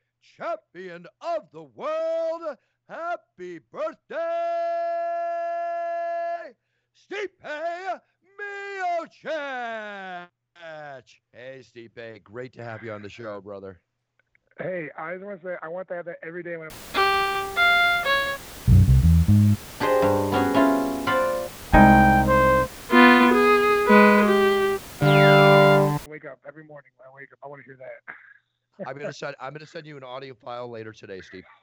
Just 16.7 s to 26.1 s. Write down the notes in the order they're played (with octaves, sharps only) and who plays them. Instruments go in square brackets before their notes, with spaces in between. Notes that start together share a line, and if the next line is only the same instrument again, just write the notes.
[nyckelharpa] G4
F5
C#5
[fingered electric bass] B1 F#2
C2
E2
G#2
[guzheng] D4 G4 G#4 C5 D#5
G2
B3 C#4 F#4 G#4
C#4 E4 F4
F4 C5 D5 F5 F#5 B5
[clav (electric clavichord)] C2 D#4 G#5 [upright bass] G#3 [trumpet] G5
[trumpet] C5
[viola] B3 F4
G#4
G#3 B4
G4
[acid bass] D3 [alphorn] G3 [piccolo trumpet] F5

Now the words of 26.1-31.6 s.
wake up. Every morning when I wake up, I want to hear that. I'm gonna send I'm gonna send you an audio file later today, Steve.